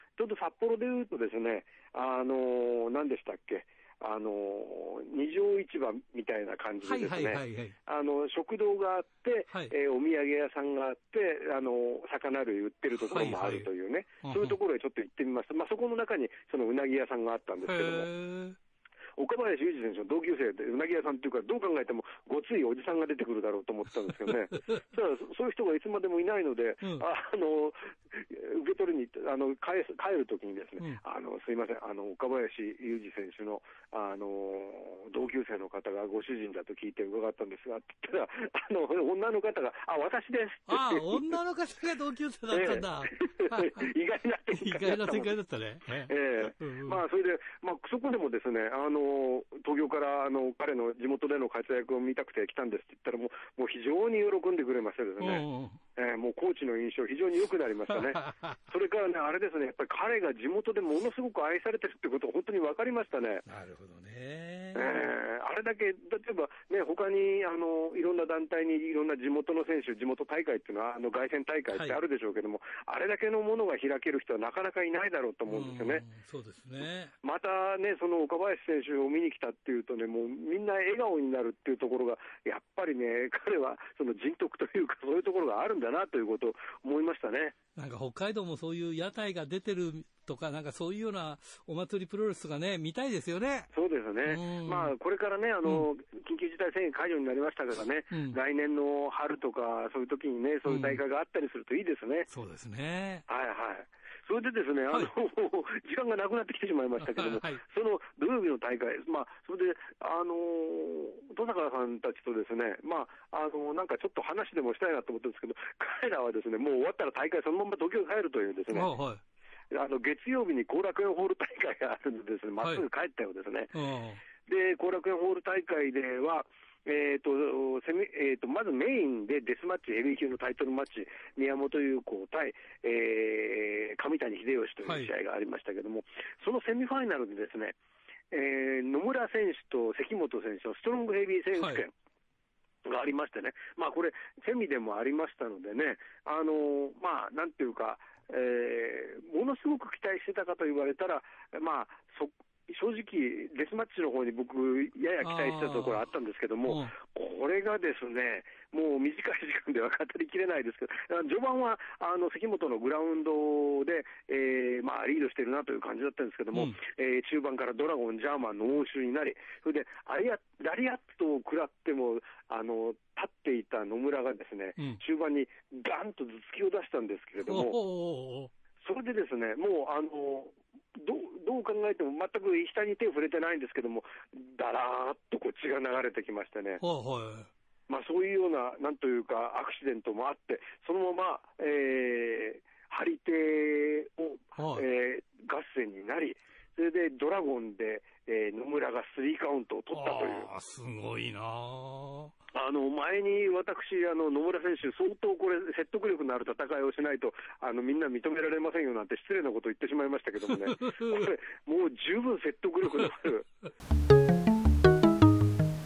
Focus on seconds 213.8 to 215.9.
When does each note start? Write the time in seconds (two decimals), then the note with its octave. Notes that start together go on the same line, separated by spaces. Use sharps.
213.91 D2
214.10 C#3 G#4
214.29 F3
214.47 A3
214.65 D2
214.84 D#3 F#4
215.03 G#3 E4
215.22 G#2 D#4
215.41 G#2
215.59 D#3